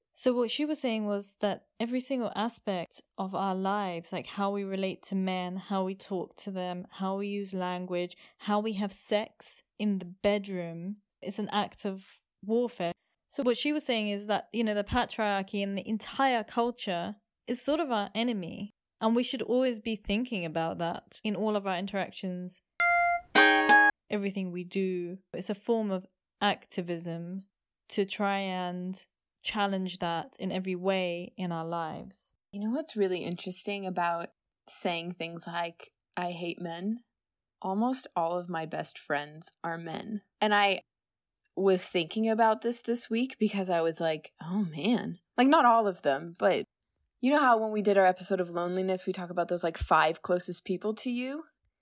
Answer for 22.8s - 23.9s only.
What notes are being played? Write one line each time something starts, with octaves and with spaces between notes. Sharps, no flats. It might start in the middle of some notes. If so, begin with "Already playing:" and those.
Already playing: F5
D#4 G#4 C#5 G5
G#5